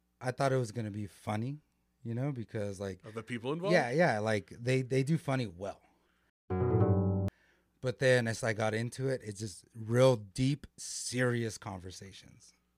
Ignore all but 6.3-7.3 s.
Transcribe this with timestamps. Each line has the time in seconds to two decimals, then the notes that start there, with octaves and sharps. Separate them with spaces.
6.50 F#2
6.60 B2
6.70 A2
6.80 G2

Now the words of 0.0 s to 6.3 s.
I thought it was gonna be funny, you know, because like Of the people involved. yeah, yeah, like they they do funny well.